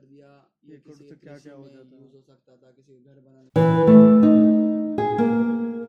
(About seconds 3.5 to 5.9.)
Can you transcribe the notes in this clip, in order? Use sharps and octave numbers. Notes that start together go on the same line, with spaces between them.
E3
A3
D#4
G#4
A#3